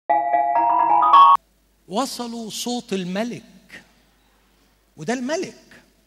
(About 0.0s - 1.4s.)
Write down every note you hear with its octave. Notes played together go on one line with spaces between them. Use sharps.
F5 G#5
F5 G#5
F#5 A#5
B5
F#5 A#5
G#5 B5
B5 D#6
A#5 C#6